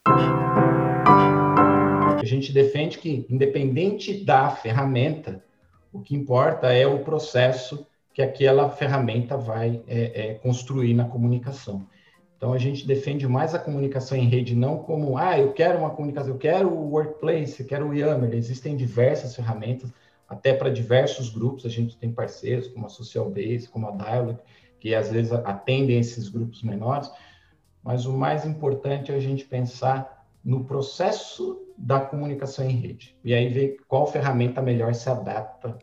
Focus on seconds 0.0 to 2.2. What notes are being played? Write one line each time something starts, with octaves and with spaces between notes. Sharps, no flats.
D2 C3 E3 C6 E6
D2 C3 E3
G1 G2 D3 G3 B5 D6
G1 G2 D3 G3 C6 E6
C6
D4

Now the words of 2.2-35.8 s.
a gente defende é que, independente da ferramenta, o que importa é o processo que aquela ferramenta vai é, é, construir na comunicação. Então, a gente defende mais a comunicação em rede, não como, ah, eu quero uma comunicação, eu quero o Workplace, eu quero o Yammer. Existem diversas ferramentas, até para diversos grupos. A gente tem parceiros, como a Social Base, como a Dialog, que às vezes atendem esses grupos menores. Mas o mais importante é a gente pensar no processo da comunicação em rede. E aí ver qual ferramenta melhor se adapta